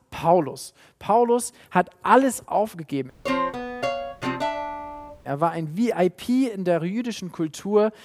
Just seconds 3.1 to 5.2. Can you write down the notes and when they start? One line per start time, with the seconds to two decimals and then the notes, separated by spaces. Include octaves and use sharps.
3.25 F3 C4 C5 C#5
3.54 B3
3.83 C#5 F5
4.22 C3 F3 G3 G#3 C4
4.40 D4 E5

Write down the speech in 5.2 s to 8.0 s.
Er war ein VIP in der jüdischen Kultur.